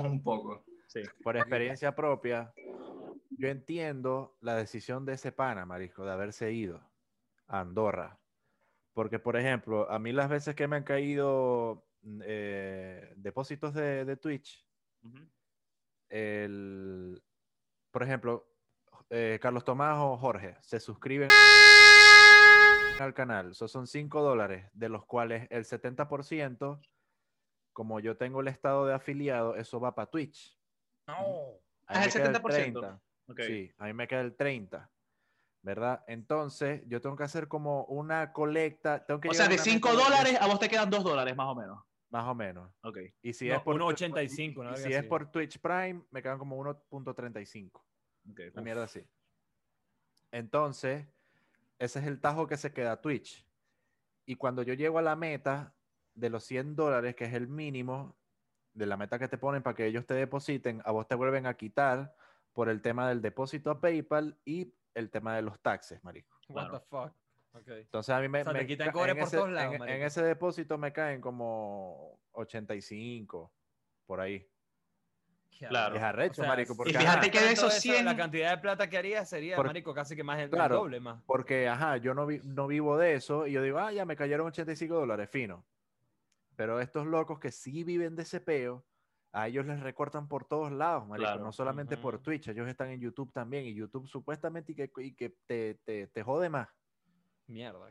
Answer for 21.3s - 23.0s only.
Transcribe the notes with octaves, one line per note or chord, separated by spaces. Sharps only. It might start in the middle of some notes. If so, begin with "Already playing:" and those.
Already playing: G#4